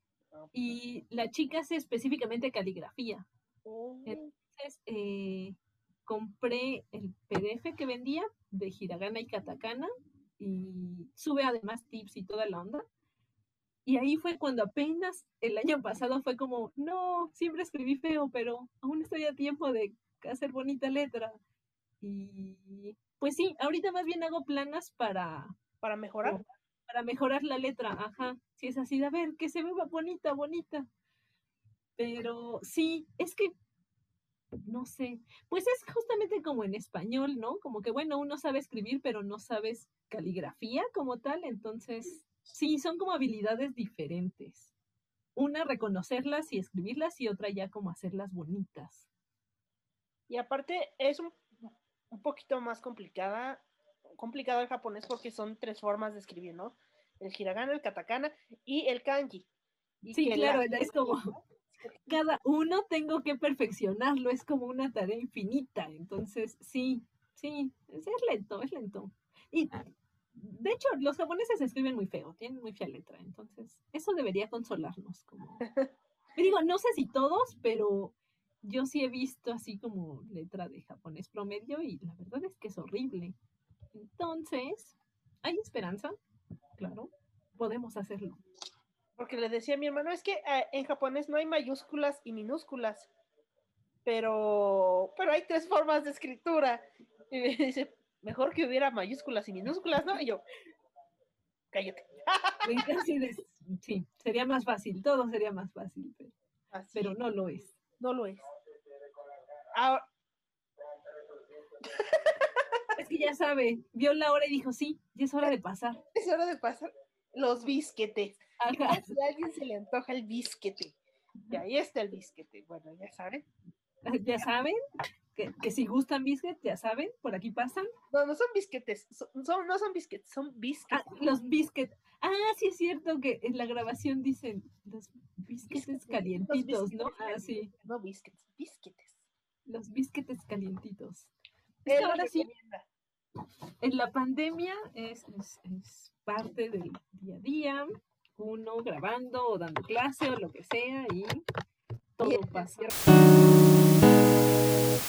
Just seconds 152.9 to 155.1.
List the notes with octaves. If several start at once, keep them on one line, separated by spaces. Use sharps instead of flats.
D#3 F#3 D4 F#4
B2 G#3 B3 D#4